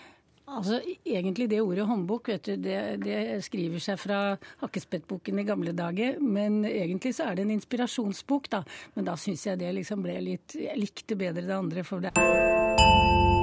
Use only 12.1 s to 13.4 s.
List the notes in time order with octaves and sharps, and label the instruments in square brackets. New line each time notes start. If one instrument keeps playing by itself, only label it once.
[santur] F3 [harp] A3 [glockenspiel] E7
[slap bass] F#1 C#2 F#2 [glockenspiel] A5 E7 F#7